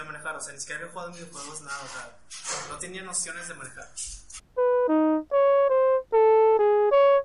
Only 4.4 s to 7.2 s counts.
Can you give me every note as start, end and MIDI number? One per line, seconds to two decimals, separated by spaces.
4.58 4.88 71
4.88 5.18 63
5.33 5.69 73
5.70 5.97 72
6.13 6.58 69
6.59 6.90 68
6.91 7.17 73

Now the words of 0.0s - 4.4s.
manejar, o sea, ni siquiera había jugado videojuegos, nada, o sea, no tenía nociones de manejar.